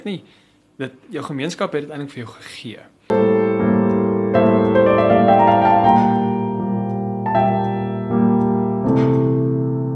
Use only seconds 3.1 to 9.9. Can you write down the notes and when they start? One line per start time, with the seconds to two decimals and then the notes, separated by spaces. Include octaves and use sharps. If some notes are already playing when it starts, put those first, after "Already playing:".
Already playing: A2 G3 A#3 A4 C5
3.60 A2 G3 A#3
4.34 A2 G3 A#3 C5 E5
4.75 C5
4.86 D5
4.98 E5
5.10 A2 G3 A#3 D5 F5
5.28 E5 G5
5.39 A#5
5.47 F5 A5
5.62 G5
5.65 F5 A5
5.84 A#2 G3 A#3 G5 A#5
6.59 A#2 G3 A#3
7.26 A5
7.34 A#2 G3 A#3 E5 G5
8.10 A#2 G3 A#3
8.84 C3 E3 A3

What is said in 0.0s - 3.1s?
nie dat jou gemeenskap het dit eintlik vir jou gegee.